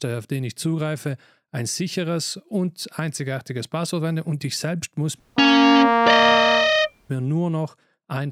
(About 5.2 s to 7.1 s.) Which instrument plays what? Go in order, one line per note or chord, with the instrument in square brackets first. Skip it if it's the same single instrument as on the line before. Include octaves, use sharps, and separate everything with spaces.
[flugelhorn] A#3 [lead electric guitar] C#4
[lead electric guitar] D5 D#5